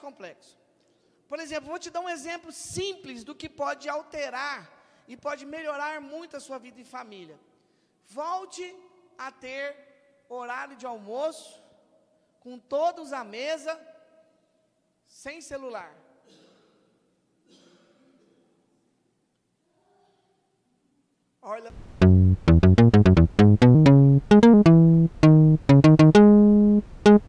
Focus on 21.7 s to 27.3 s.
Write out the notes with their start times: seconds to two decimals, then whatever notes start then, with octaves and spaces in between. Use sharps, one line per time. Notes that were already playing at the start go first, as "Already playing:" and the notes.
22.02 F#2
22.48 E2
22.63 F#2
22.78 A#2
22.94 G#2
23.06 F#2
23.17 E2
23.39 G#2
23.62 B2
23.75 D#3
23.86 C#3
24.31 G#3
24.43 A#3
24.53 G#3
24.66 E3
25.23 D#3
25.69 C#3
25.84 D#3
25.99 D#3
26.15 G#3
27.06 G#3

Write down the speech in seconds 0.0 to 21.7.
complexo. Por exemplo, vou te dar um exemplo simples do que pode alterar e pode melhorar muito a sua vida em família. Volte a ter horário de almoço com todos à mesa, sem celular. Olha